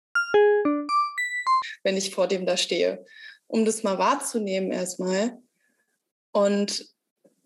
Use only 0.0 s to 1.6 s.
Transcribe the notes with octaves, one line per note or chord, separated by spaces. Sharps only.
F6
G#4
D4
D6
B6
C6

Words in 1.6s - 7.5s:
wenn ich vor dem da stehe? Um das mal wahrzunehmen erstmal und